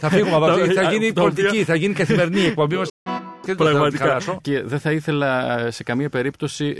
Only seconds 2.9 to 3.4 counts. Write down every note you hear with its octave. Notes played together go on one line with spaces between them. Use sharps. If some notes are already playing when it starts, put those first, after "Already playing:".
F#3 B3 E4